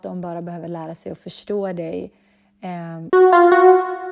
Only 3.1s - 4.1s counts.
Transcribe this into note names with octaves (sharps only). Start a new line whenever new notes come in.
F#4
F4
F#4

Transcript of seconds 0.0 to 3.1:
de bara behöver lära sig att förstå dig eh,